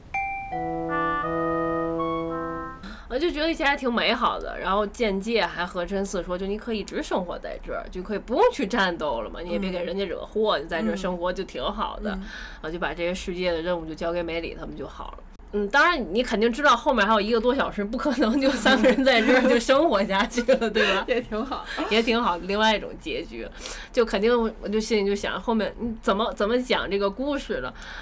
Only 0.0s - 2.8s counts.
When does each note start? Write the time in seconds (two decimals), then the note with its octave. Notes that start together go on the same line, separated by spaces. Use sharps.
0.14 G5 D7
0.52 E3 F#5
0.89 D4
1.23 E3 D#5
1.99 C#6
2.30 C4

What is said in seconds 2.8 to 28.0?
我就觉得一切还挺美好的。然后间接还和真嗣说，就你可以一直生活在这儿，就可以不用去战斗了嘛，你也别给人家惹祸，你在这儿生活就挺好的。啊，就把这些世界的任务就交给美里他们就好了。嗯，当然你肯定知道后面还有一个多小时，不可能就三个人在这儿就生活下去了，对吧？也挺好， 也挺好。另外一种结局，就肯定我就心里就想后面你怎么怎么讲这个故事了。